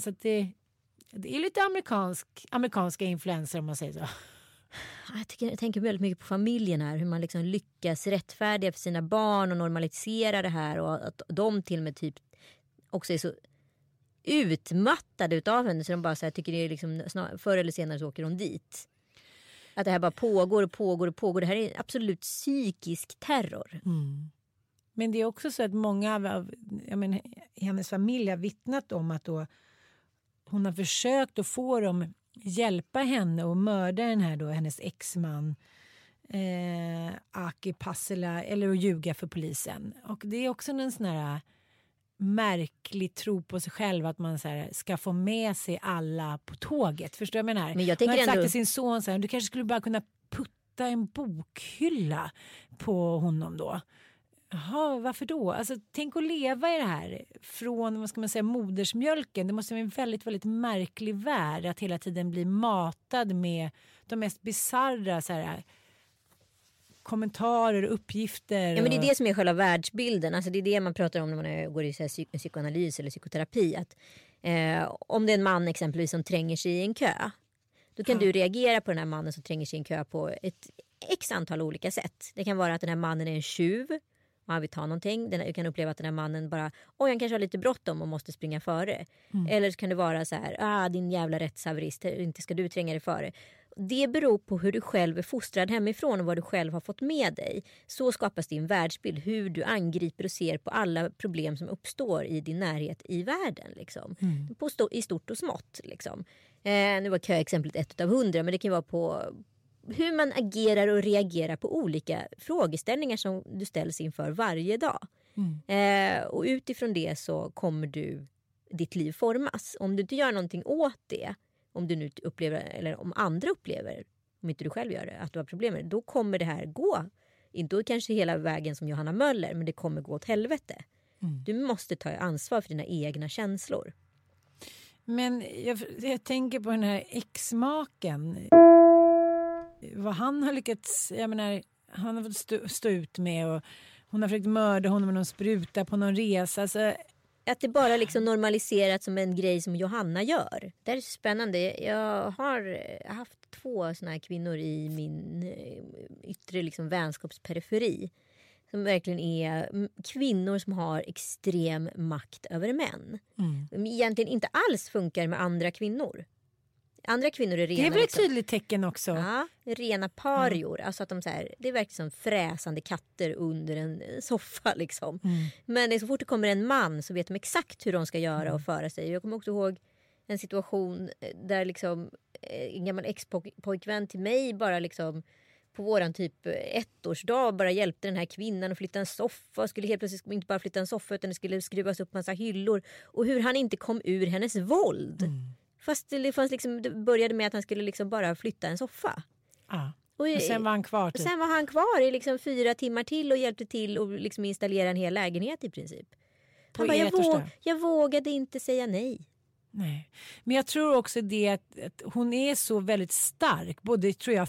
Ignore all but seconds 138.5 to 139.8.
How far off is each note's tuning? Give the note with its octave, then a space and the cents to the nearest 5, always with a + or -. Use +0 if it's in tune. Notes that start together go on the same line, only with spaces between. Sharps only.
E4 +30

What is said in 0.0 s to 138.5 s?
Så att det, det är lite amerikansk, amerikanska influenser om man säger så. Ah, jag, tycker, jag tänker väldigt mycket på familjen här. Hur man liksom lyckas rättfärdiga för sina barn och normalisera det här. Och att de till och med typ också är så utmattade utav henne så de bara så här, tycker det är liksom, snar, förr eller senare så åker de dit. Att det här bara pågår och pågår och pågår. Det här är absolut psykisk terror. Mm. Men det är också så att många av- jag menar, i hennes familj har vittnat om att då hon har försökt att få dem hjälpa henne och mörda den här då, hennes exman eh, Aki Passela eller att ljuga för polisen. Och det är också en sån här märklig tro på sig själv att man så här, ska få med sig alla på tåget. Förstår du vad jag menar? Men jag tänker har sagt ändå- till sin son så här, du kanske skulle bara kunna putta en bokhylla på honom då. Jaha, varför då? Alltså, tänk att leva i det här från vad ska man säga, modersmjölken. Det måste vara en väldigt, väldigt märklig värld att hela tiden bli matad med de mest bisarra så här, kommentarer och uppgifter. Ja, men det är det som är själva världsbilden. Alltså det är det man pratar om när man går i så psyk- psykoanalys eller psykoterapi. Att, eh, om det är en man exempelvis som tränger sig i en kö. Då kan du reagera på den här mannen som tränger sig i en kö på ett x antal olika sätt. Det kan vara att den här mannen är en tjuv han vill ta någonting. Den- Du kan uppleva att den här mannen bara, oj han kanske har lite bråttom och måste springa före. Eller så kan det vara så här, ah din jävla rättshaverist, inte ska du tränga dig före. Det beror på hur du själv är fostrad hemifrån och vad du själv har fått med dig. Så skapas din världsbild, hur du angriper och ser på alla problem som uppstår i din närhet i världen. Liksom. På sto- I stort och smått. Liksom. Eh, nu var köexemplet ett av hundra men det kan vara på hur man agerar och reagerar på olika frågeställningar som du ställs inför varje dag. Eh, och utifrån det så kommer du, ditt liv formas. Om du inte gör någonting åt det om du nu upplever, eller om andra upplever, om inte du själv gör det, att du har problem med det, då kommer det här gå. Inte kanske hela vägen som Johanna Möller, men det kommer gå åt helvete. Mm. Du måste ta ansvar för dina egna känslor. Men jag, jag tänker på den här exmaken.